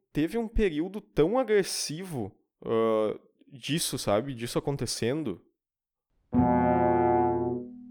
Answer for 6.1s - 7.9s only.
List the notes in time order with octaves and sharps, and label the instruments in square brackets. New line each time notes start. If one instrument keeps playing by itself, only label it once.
[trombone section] F2 B2 [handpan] G#3 B3